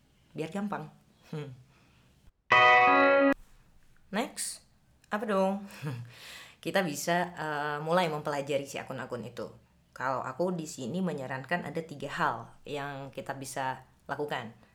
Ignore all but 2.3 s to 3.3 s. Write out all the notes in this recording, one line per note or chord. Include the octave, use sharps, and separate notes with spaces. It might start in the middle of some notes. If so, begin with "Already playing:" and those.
F#4 B4 D#5
C#4